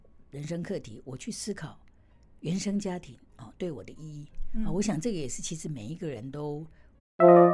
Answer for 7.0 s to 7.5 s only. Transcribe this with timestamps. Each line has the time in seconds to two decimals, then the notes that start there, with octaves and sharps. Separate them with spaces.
7.20 F3 E5
7.28 D#5
7.36 D5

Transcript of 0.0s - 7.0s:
人生课题，我去思考原生家庭啊对我的意义啊。嗯、我想这个也是其实每一个人都